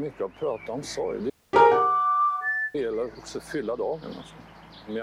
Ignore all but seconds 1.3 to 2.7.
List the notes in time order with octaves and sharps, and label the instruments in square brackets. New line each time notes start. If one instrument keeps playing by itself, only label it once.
[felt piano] G4 G#4 A#4
[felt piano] F#5 [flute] D6
[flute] A6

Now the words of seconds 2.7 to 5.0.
gäller också att fylla dagen alltså. med